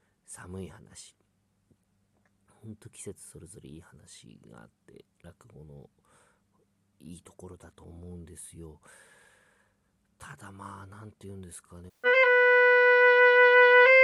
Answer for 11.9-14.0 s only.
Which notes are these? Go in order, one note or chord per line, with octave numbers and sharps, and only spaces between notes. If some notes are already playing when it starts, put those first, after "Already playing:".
B4
C5
B4
C5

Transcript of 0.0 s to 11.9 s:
寒い話。ほんと季節それぞれいい話があって落語のいいところだと思うんですよ。ただまあ何て言うんですかね。